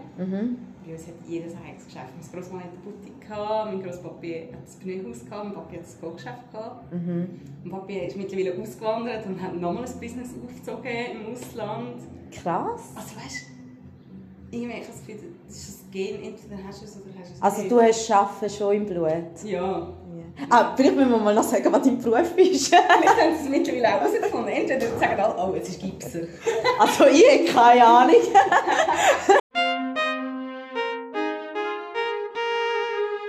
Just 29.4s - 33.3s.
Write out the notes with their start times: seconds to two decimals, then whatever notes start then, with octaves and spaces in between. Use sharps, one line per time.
29.55 C4 F5
29.95 C4 D#5
30.35 C4
30.76 A#4
31.15 D#4 G#4
31.55 F4 G#4
31.95 G#4 A#4
32.35 G#4 A#4